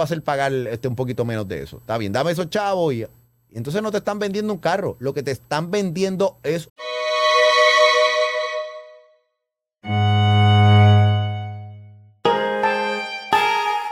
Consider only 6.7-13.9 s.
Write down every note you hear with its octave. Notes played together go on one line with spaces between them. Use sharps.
B4 D#5 C#6 B6
G#2 F#5
G#3 G#4 A#4 C5
G5 A5
G#4 A#4 G#5 A5